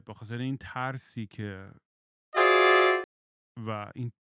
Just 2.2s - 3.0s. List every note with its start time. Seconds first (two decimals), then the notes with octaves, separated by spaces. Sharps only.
2.35 F4 F#4 G#4 C5 D5 E5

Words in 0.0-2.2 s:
به خاطر این ترسی که